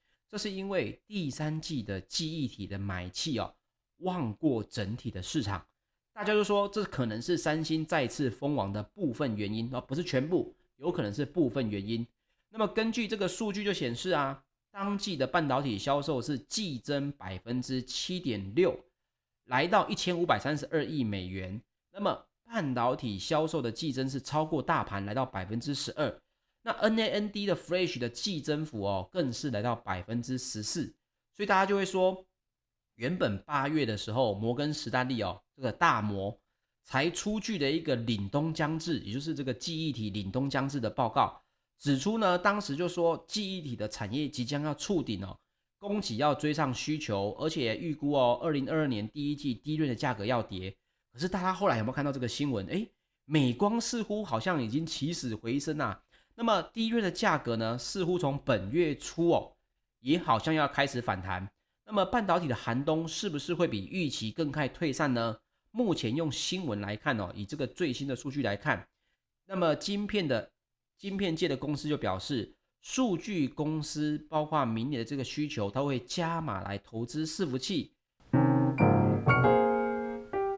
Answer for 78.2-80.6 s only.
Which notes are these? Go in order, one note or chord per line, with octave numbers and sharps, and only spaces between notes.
C3 D#3 C#4
F#1 G#2 F3 A#3 D7
F1 B1 C#6 F6 C#7
A#3 G#4 C5
G4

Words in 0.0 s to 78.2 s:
这是因为第三季的记忆体的买气哦，旺过整体的市场。大家就说这可能是三星再次封王的部分原因哦，不是全部，有可能是部分原因。那么根据这个数据就显示啊，当季的半导体销售是季增百分之七点六，来到一千五百三十二亿美元。那么半导体销售的季增是超过大盘，来到百分之十二。那 NAND 的 Flash 的季增幅哦，更是来到百分之十四，所以大家就会说，原本八月的时候，摩根士丹利哦，这个大摩才出具的一个凛冬将至，也就是这个记忆体凛冬将至的报告，指出呢，当时就说记忆体的产业即将要触顶哦，供给要追上需求，而且预估哦，二零二二年第一季 DRAM 的价格要跌。可是大家后来有没有看到这个新闻？诶，美光似乎好像已经起死回生啊。那么 DRAM 的价格呢，似乎从本月初哦，也好像要开始反弹。那么半导体的寒冬是不是会比预期更快退散呢？目前用新闻来看哦，以这个最新的数据来看，那么晶片的晶片界的公司就表示，数据公司包括明年的这个需求，它会加码来投资伺服器，